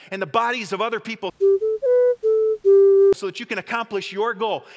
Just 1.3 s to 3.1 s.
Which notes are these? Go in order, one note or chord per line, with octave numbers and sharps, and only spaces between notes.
G4
A4
C#5
B4
A4
G4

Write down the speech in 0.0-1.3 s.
and the bodies of other people